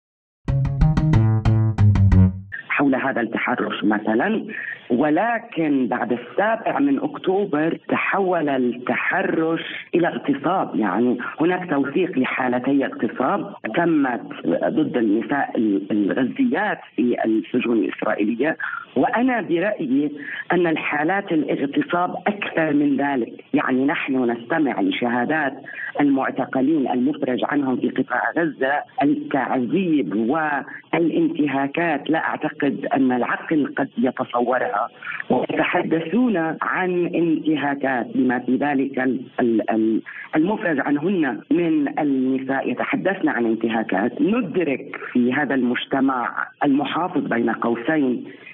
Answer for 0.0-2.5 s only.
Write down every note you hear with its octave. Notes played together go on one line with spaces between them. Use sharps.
C#3
C#3
D#3
D#3
A2
A2
G#2
G2
F#2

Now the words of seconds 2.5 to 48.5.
حول هذا التحرش مثلا. ولكن بعد السابع من أكتوبر تحول التحرش إلى اغتصاب. يعني هناك توثيق لحالتي اغتصاب تمت ضد النساء الغزيات في السجون الإسرائيلية. وأنا برأيي أن الحالات الاغتصاب أكثر من ذلك. يعني نحن نستمع لشهادات المعتقلين المفرج عنهم في قطاع غزة التعذيب والانتهاكات. لا أعتقد أن العقل قد يتصورها ويتحدثون عن انتهاكات بما في ذلك المفرج عنهن من النساء. يتحدثن عن انتهاكات. ندرك في هذا المجتمع المحافظ بين قوسين